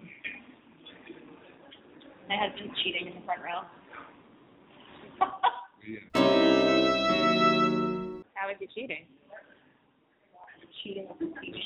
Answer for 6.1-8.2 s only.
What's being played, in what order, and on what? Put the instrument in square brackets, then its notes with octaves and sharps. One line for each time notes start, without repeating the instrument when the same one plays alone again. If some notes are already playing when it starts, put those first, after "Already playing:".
[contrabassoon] C2 [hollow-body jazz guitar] C3 C#4 E4 [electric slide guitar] D#4 [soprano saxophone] E5
[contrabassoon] D#2 [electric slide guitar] F#3